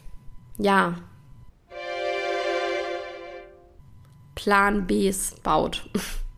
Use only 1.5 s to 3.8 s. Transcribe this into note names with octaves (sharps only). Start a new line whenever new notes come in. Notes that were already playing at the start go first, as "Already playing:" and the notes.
F4 G4 C5 D5 F5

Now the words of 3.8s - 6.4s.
Plan Bs baut.